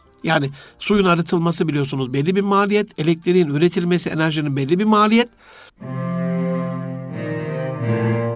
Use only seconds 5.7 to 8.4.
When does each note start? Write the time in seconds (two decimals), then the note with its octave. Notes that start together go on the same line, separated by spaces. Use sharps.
5.80 C3 F3
7.12 A#2 D#3
7.46 C3
7.79 A#2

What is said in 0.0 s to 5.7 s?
Yani suyun arıtılması biliyorsunuz belli bir maliyet, elektriğin üretilmesi, enerjinin belli bir maliyet.